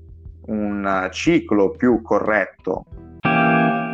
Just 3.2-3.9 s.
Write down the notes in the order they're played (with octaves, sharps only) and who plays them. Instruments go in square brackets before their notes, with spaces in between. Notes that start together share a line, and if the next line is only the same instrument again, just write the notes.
[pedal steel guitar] E3 A#3 C#4 G4